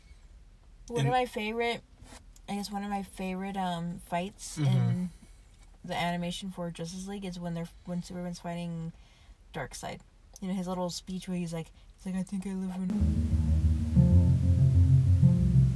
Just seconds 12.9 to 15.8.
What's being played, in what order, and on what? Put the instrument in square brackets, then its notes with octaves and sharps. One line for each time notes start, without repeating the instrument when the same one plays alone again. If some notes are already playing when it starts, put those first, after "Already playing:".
Already playing: [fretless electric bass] G#3
D#2
D#2
D#2
D#2
D#2
D#2
C3 F3
F2
C3
F2
C3
F2
C3
F2
C3 F3
C2
C3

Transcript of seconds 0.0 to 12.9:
One And- of my favorite, I guess one of my favorite um fights Mm-hmm. in the animation for Justice League is when they're when Superman's fighting Darkseid. You know his little speech where he's like, "It's like I think I live in